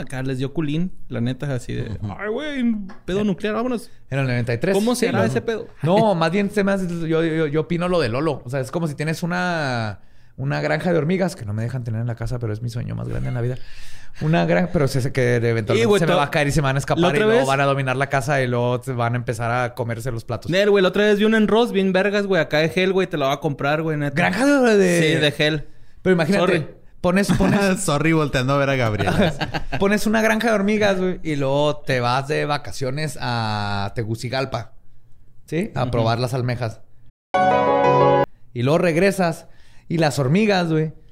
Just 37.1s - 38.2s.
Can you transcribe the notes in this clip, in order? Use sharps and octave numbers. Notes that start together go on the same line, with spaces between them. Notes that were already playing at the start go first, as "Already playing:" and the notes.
F#2 C#3 G#3 C#5 F#5
B4 D#5
G#4 C#5
C#2 C#3 F#3 B4
G#4 C#5